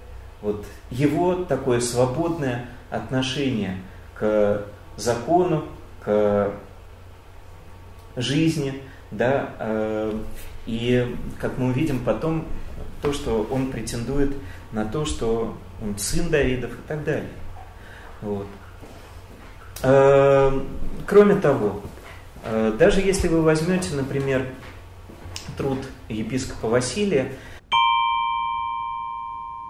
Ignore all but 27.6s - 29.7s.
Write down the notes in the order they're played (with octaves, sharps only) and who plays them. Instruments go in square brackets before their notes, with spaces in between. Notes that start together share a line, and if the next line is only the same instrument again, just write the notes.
[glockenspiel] A#5 C6 D7 G7